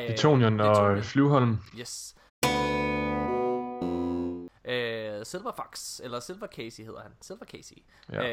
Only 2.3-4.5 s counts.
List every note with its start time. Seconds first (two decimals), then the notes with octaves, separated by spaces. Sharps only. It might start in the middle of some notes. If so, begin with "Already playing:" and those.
2.43 D2 B3
3.28 B2
3.81 F2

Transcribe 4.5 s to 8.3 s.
Øh, Silver Fox, eller Silver Casey hedder han. Silver Casey ja.